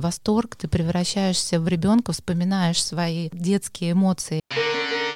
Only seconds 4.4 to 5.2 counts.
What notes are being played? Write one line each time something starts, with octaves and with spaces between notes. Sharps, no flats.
C#3
D3 A#4
C#4
A#4